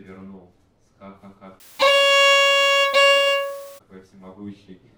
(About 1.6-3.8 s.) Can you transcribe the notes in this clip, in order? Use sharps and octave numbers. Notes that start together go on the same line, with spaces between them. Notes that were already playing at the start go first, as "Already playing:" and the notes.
C#5
C#5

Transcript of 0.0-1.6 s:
вернул. Ха-ха-ха,